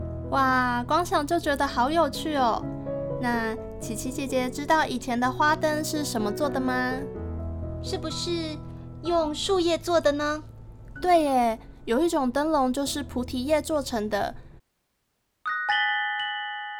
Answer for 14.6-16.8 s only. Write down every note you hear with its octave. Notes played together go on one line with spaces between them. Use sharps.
D#6 F#6 A#6
G#5 A6 B6 F#7 G7
F#7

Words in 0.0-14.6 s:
哇，光想就觉得好有趣哦！那琪琪姐姐知道以前的花灯是什么做的吗？是不是用树叶做的呢？对耶，有一种灯笼就是菩提叶做成的。